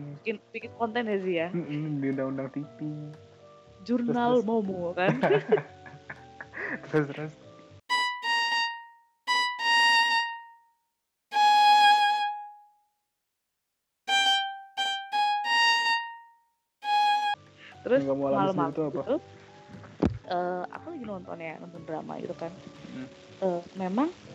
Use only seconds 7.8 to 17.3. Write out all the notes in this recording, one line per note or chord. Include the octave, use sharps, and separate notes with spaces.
B5
A#5
B5
A#5
G#5
G5
G5
G#5
A#5
G#5